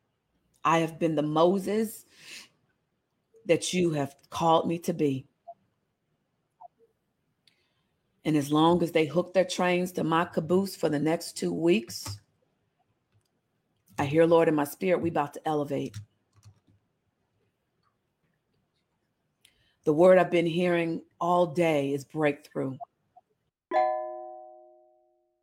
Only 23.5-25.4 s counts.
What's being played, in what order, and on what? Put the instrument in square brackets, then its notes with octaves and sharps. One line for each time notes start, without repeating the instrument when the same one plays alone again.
[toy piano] F4 D#5 F#5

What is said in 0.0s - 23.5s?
I have been the Moses that you have called me to be. And as long as they hook their trains to my caboose for the next two weeks, I hear, Lord, in my spirit, we about to elevate. The word I've been hearing all day is breakthrough.